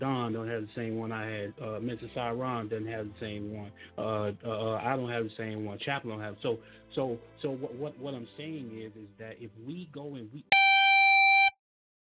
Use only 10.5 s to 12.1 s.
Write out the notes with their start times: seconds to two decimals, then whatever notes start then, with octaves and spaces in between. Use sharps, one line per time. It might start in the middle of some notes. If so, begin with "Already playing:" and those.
10.52 G5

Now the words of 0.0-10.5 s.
Don don't have the same one I had. Mr. Cyron doesn't have the same one. I don't have the same one. Chaplain don't have. So so so what what what I'm saying is is that if we go and we